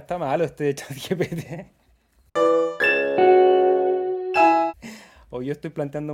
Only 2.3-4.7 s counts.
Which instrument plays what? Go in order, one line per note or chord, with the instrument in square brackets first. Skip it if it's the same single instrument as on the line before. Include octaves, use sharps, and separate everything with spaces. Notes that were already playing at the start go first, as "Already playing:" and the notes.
[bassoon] E3 [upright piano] D5
[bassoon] C#2 [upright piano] G#6 A6 E7
[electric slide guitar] F#4
[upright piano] E4 G#5 E7